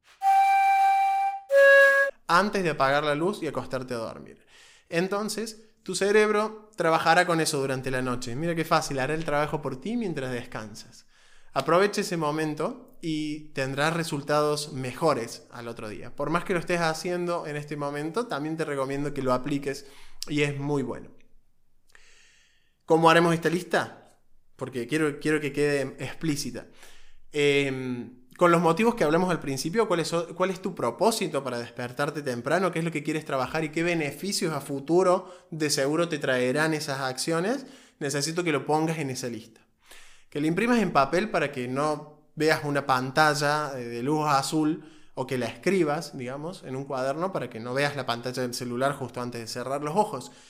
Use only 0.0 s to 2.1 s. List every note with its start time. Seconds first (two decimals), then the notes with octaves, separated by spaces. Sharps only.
0.23 G5
1.51 C#5